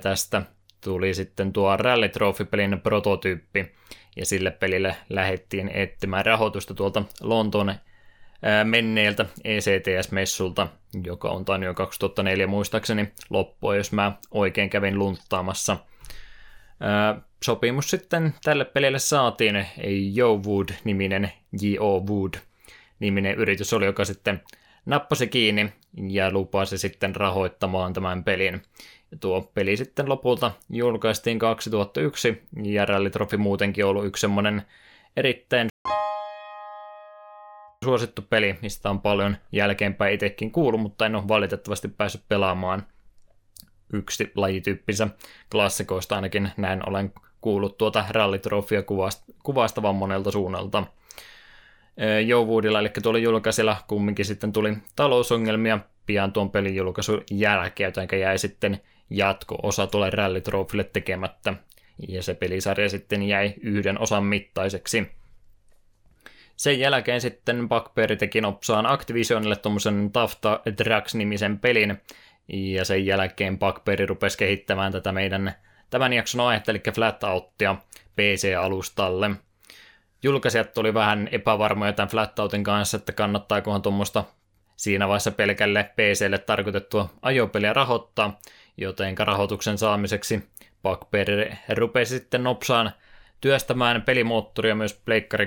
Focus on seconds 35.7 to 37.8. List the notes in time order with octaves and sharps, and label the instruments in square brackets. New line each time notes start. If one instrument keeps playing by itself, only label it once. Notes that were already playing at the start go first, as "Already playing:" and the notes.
[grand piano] D#5 G#5 C6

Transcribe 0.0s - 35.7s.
tästä tuli sitten tuo Rally Trophy-pelin prototyyppi, ja sille pelille lähdettiin etsimään rahoitusta tuolta Lontoon menneeltä ECTS-messulta, joka on tainnut jo 2004 muistaakseni loppua, jos mä oikein kävin lunttaamassa. Sopimus sitten tälle pelille saatiin Joe Wood-niminen, J.O. Wood-niminen yritys oli, joka sitten nappasi kiinni ja lupasi sitten rahoittamaan tämän pelin. Ja tuo peli sitten lopulta julkaistiin 2001 ja Rally Trophy muutenkin ollut yksi semmoinen erittäin